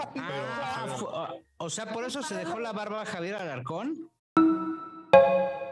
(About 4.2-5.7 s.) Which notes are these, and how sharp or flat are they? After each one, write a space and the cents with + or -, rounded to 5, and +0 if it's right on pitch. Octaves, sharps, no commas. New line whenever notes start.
E4 -40 E6 +0
C#5 -35 F5 -40 G#5 +0